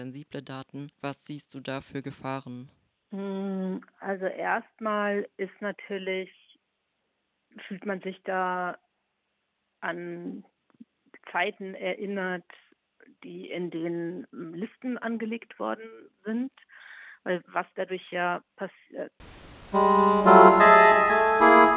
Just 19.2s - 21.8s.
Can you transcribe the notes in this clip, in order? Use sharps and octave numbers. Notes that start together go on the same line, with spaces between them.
G3 G#3
F#3 G3 A3 F4
G#4 D#5 E5 A5
A3 G#5
A#3 E4 G#4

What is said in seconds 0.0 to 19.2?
sensible Daten. Was siehst du da für Gefahren? Hm, also erstmal ist natürlich, fühlt man sich da an Zeiten erinnert, die in den Listen angelegt worden sind. Weil was dadurch ja äh,